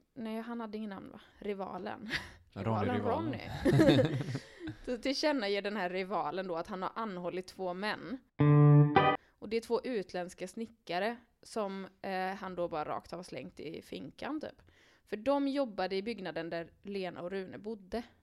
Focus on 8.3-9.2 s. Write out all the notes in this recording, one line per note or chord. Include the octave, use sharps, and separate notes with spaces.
D3
G4 B4 D5 D#5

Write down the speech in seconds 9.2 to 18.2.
Och det är två utländska snickare som eh, han då bara rakt har slängt i finkan typ. För de jobbade i byggnaden där Lena och Rune bodde